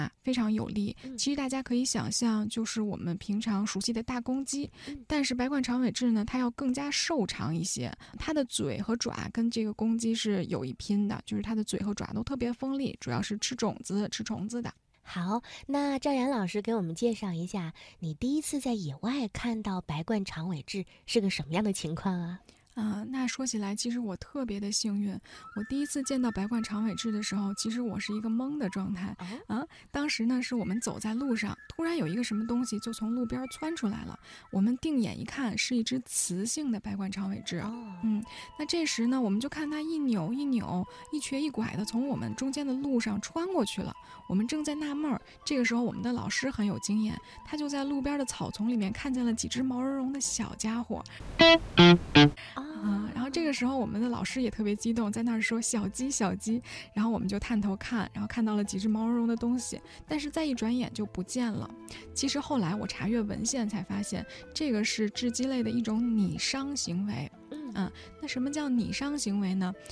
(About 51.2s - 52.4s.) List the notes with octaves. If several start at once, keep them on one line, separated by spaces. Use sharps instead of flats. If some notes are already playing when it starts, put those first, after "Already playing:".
E4
F3
D3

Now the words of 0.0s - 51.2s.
非常有力。其实大家可以想象，就是我们平常熟悉的大公鸡，但是白冠长尾雉呢，它要更更加瘦长一些，它的嘴和爪跟这个公鸡是有一拼的，就是它的嘴和爪都特别锋利，主要是吃种子、吃虫子的。好，那赵岩老师给我们介绍一下，你第一次在野外看到白冠长尾雉是个什么样的情况啊？啊，那说起来，其实我特别的幸运。我第一次见到白冠长尾雉的时候，其实我是一个懵的状态。啊，当时呢，是我们走在路上，突然有一个什么东西就从路边窜出来了。我们定眼一看，是一只雌性的白冠长尾雉。嗯，那这时呢，我们就看它一扭一扭、一瘸一拐的从我们中间的路上穿过去了。我们正在纳闷儿，这个时候我们的老师很有经验，他就在路边的草丛里面看见了几只毛茸茸的小家伙。